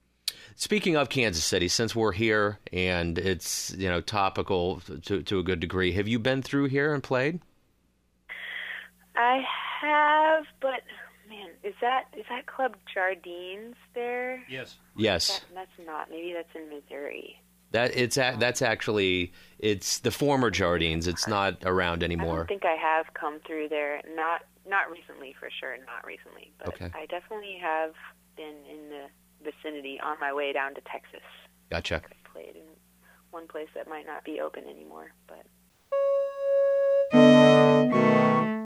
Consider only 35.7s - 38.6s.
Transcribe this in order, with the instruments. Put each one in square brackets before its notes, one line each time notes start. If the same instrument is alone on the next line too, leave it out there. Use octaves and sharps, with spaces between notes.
[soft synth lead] C#5
[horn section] D3 [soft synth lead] B3 [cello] D#5
[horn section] B2 D#3 [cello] A3 [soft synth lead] C#6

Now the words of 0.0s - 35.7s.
speaking of Kansas City, since we're here and it's you know topical to to a good degree, have you been through here and played? I have, but man, is that is that Club Jardines there? Yes. Yes, That, that's not. Maybe that's in Missouri. that it's a, that's actually it's the former Jardines. It's not around anymore. I don't think I have come through there. Not not recently, for sure. Not recently, but Okay. I definitely have been in the vicinity on my way down to Texas. Gotcha. I played in one place that might not be open anymore, but